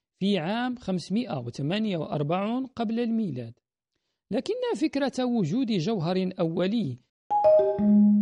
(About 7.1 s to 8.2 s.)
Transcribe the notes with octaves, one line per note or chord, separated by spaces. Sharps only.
G#5
D#5
G4
G#3